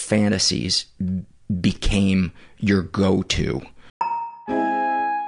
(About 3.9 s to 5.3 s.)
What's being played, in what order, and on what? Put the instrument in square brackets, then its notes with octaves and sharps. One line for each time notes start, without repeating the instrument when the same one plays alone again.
[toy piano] A#5
[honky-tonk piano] G#3 C4 E4 [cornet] G#5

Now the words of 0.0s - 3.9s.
fantasies became your go-to,